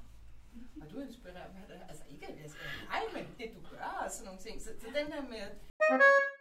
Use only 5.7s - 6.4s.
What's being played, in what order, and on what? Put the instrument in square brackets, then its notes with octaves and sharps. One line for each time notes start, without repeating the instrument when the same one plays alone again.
[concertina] D#5
C4
C#5